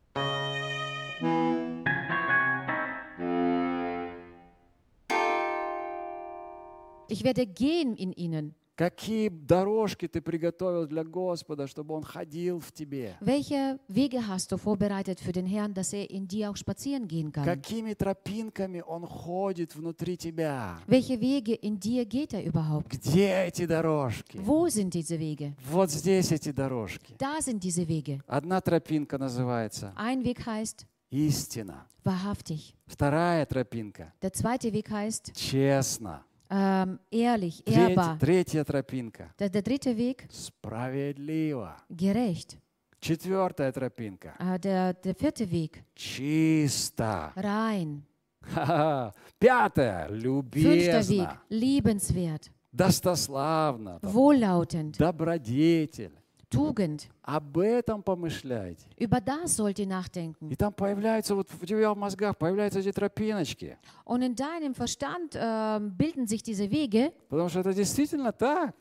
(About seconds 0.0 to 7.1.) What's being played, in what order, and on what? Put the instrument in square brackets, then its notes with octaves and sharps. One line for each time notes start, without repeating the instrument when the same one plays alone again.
[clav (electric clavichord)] C#3 [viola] D#5
[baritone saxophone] E3 [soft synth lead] B3
[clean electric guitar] C#3 F3 G#5
E3 F3 B3 E4 C5 C#5
C3 C#5 F#5 G#5
C4 C#4 D#4 E4 A4
[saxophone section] F2
[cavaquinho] D#4 F4 G4 A4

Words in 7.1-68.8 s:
Ich werde gehen in ihnen. Какие дорожки ты приготовил для Господа, чтобы Он ходил в тебе? Welche Wege hast du vorbereitet für den Herrn, dass er in dir auch spazieren gehen kann? Какими тропинками Он ходит внутри тебя? Welche Wege in dir geht er überhaupt? Где эти дорожки? Wo sind diese Wege? Вот здесь эти дорожки. Da sind diese Wege. Одна тропинка называется Ein Weg heißt истина. wahrhaftig. Вторая тропинка Der zweite Weg heißt честно. Ähm, ehrlich, ehrbar. третья тропинка Der, der dritte Weg справедливо. gerecht. Четвертая тропинка Äh, der, der vierte Weg чисто. rein. Пятая Fünfter Weg любезно. liebenswert, Достославно. там, wohllautend, Добродетель. Tugend. Об этом помышляйте. Über das sollt ihr nachdenken. И там появляются, вот в тебя в мозгах появляются эти тропиночки. Und in deinem Verstand ähm, bilden sich diese Wege, Потому что это действительно так.